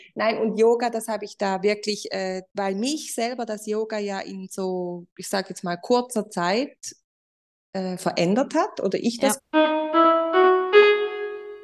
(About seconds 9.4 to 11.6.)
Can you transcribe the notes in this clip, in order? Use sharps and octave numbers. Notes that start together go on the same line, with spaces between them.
D#4
E4
F#4
G#4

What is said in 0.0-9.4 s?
nein, und Yoga, das habe ich da wirklich, äh, weil mich selber das Yoga ja in so, ich sage jetzt mal, kurzer Zeit äh, verändert hat oder ich das Ja.